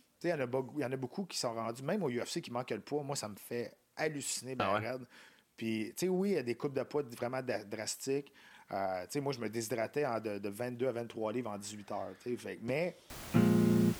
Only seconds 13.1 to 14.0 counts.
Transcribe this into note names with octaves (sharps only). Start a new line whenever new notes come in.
F2 A#2 F3 G3 G#3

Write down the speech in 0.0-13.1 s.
il y, en a beaucoup, y en a beaucoup qui sont rendus, même au UFC, qui manquent le poids. Moi, ça me fait halluciner, ben ah puis, tu sais, oui, il y a des coupes de poids vraiment drastiques. Euh, tu sais, moi, je me déshydratais de, 22 à 23 livres en 18 heures. Fait, mais